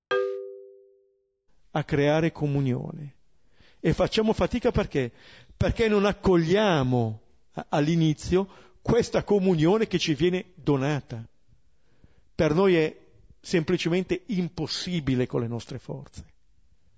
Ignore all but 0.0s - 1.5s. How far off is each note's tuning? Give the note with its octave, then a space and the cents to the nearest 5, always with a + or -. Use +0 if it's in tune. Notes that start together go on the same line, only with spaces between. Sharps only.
G4 +0 B4 +20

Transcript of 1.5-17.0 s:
a creare comunione. E facciamo fatica perché? Perché non accogliamo all'inizio questa comunione che ci viene donata. Per noi è semplicemente impossibile con le nostre forze.